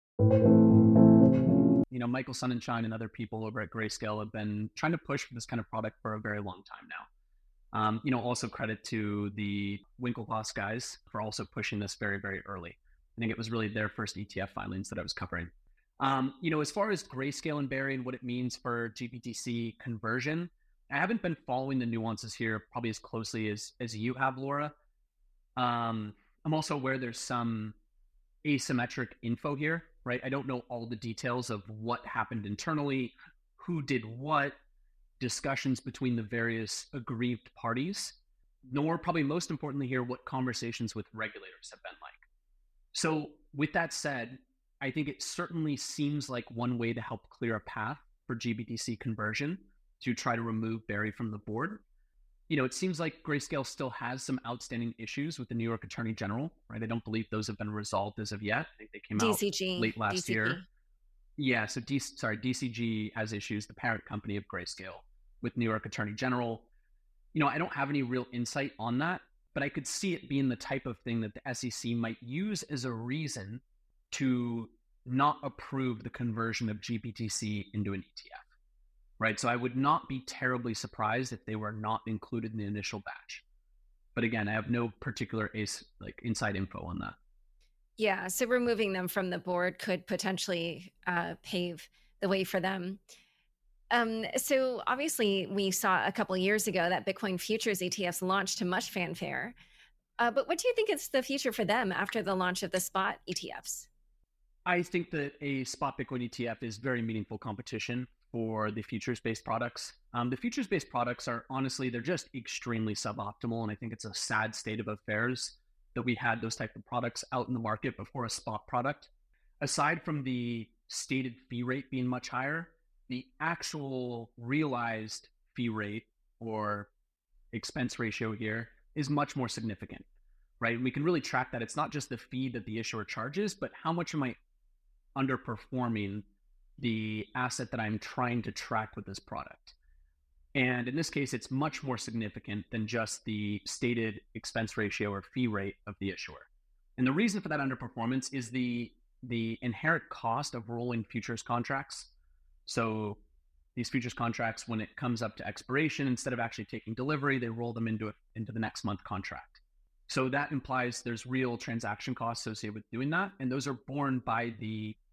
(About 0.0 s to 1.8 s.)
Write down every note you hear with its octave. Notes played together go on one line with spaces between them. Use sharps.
A2 B4
C5
E3 A3 C4 B4
A2
E3 A3 C4
C3 C5
F3 A3 C#4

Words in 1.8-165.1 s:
You know, Michael Sonnenshein and other people over at Grayscale have been trying to push for this kind of product for a very long time now. Um, you know, also credit to the Winklevoss guys for also pushing this very, very early. I think it was really their first ETF filings that I was covering. Um, you know, as far as Grayscale and Barry and what it means for GBTC conversion, I haven't been following the nuances here probably as closely as as you have, Laura. Um, I'm also aware there's some asymmetric info here right? I don't know all the details of what happened internally, who did what, discussions between the various aggrieved parties. nor probably most importantly here, what conversations with regulators have been like. So, with that said, I think it certainly seems like one way to help clear a path for GBTC conversion to try to remove Barry from the board. You know, it seems like Grayscale still has some outstanding issues with the New York Attorney General, right? I don't believe those have been resolved as of yet. I think they came DCG, out late last DCG. year. Yeah, so D- sorry, DCG has issues, the parent company of Grayscale with New York Attorney General. You know, I don't have any real insight on that, but I could see it being the type of thing that the SEC might use as a reason to not approve the conversion of GBTC into an ETF. Right. So I would not be terribly surprised if they were not included in the initial batch. But again, I have no particular ace like inside info on that. Yeah. So removing them from the board could potentially uh, pave the way for them. Um, so obviously, we saw a couple years ago that Bitcoin futures ETFs launched to much fanfare. Uh, but what do you think is the future for them after the launch of the spot ETFs? I think that a spot Bitcoin ETF is very meaningful competition for the futures based products. Um, the futures based products are honestly, they're just extremely suboptimal. And I think it's a sad state of affairs that we had those type of products out in the market before a spot product. Aside from the stated fee rate being much higher, the actual realized fee rate or expense ratio here is much more significant, right? We can really track that. It's not just the fee that the issuer charges, but how much am I underperforming the asset that I'm trying to track with this product? And in this case, it's much more significant than just the stated expense ratio or fee rate of the issuer. And the reason for that underperformance is the the inherent cost of rolling futures contracts so these futures contracts, when it comes up to expiration, instead of actually taking delivery, they roll them into a, into the next month contract. So that implies there's real transaction costs associated with doing that, and those are borne by the